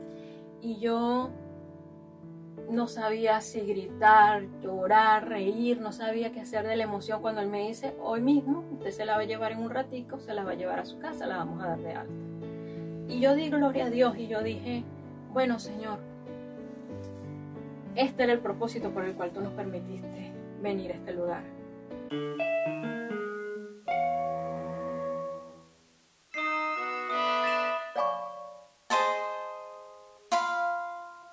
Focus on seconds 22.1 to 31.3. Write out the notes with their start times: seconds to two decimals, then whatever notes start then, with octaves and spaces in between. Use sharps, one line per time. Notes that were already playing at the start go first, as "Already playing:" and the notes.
22.11 D3
22.40 E5
22.66 D#3
22.83 A#3
23.10 G#3
23.88 E2 C#5 F5 F#5
26.34 D#4 D#6 E6 C7
26.75 B3 F#4
27.10 D3 B3 D4 E5 B5 D#6
27.44 A6 E7
27.96 C#5 D5 F5 G#5 B5 C#6
28.90 G#4 C5 D#5 A5
30.32 F4 F5 B5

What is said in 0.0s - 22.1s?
Y yo no sabía si gritar, llorar, reír, no sabía qué hacer de la emoción cuando él me dice, hoy mismo usted se la va a llevar en un ratico, se la va a llevar a su casa, la vamos a dar de alta. Y yo di gloria a Dios y yo dije, bueno Señor, este era el propósito por el cual tú nos permitiste venir a este lugar.